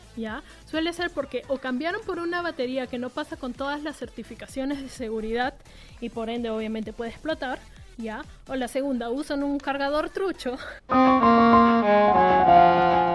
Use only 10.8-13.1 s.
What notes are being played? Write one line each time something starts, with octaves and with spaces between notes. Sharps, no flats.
C4 D#6
C#6
A#3 C6
C#6
C6
G#3
F#5
F#3 G#5
G#5
F#5
F3 F5
F#5
F#5
G#5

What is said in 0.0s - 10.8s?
¿ya? Suele ser porque o cambiaron por una batería que no pasa con todas las certificaciones de seguridad y por ende obviamente puede explotar, ¿ya? O la segunda, usan un cargador trucho,